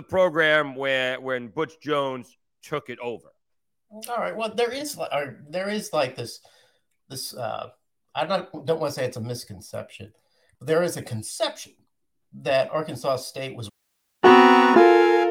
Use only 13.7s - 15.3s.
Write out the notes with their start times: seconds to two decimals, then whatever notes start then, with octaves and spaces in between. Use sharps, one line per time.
14.24 B3 C4 F#4 B4 A#5 C#6
14.76 F4 A4 A#4 F5 G#5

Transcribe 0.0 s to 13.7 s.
program where when Butch Jones took it over? All right. Well, there is there is like this this uh I don't don't want to say it's a misconception. But there is a conception that Arkansas State was